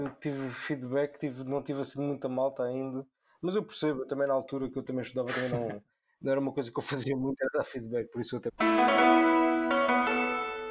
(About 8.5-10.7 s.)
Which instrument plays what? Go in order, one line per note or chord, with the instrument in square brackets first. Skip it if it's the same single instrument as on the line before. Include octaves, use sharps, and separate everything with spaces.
[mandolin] A3 [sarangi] E4
[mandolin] B3
C#4
[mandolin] B3 [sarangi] E4
[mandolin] C#4
B3
A4